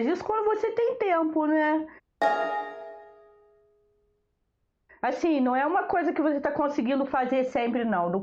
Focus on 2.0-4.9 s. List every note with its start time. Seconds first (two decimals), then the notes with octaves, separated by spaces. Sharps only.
2.22 G#4 A#4 E5